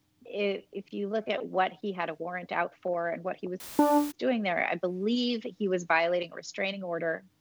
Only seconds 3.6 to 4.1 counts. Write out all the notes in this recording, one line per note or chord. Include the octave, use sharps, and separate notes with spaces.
D4